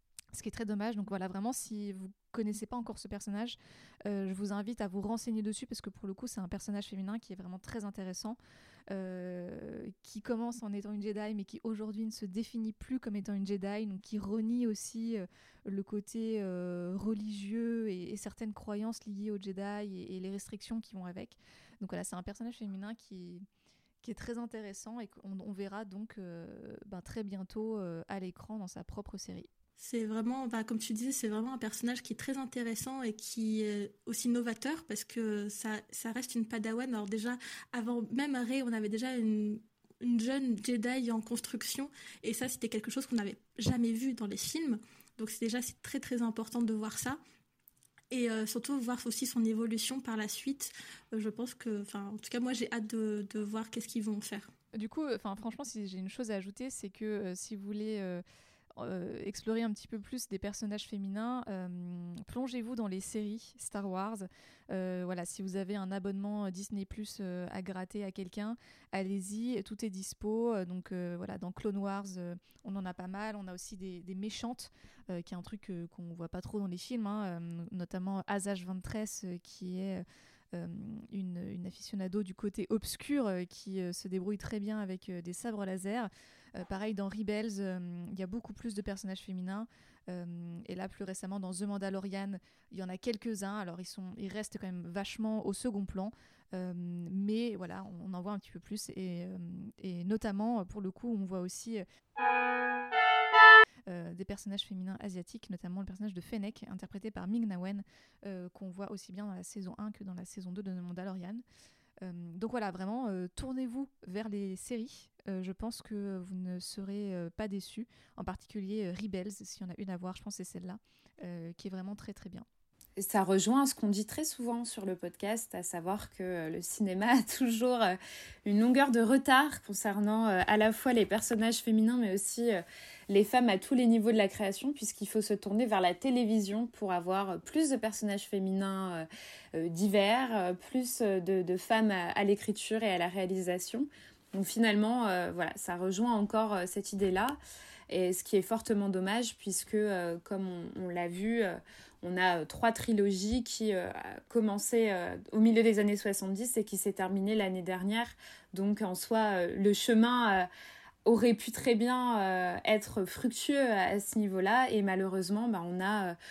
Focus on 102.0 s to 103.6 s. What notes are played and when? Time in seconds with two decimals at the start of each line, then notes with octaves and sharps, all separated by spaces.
102.17 B3 A#4 G#5
102.92 A4 F5 F#5
103.33 A4 F5 B5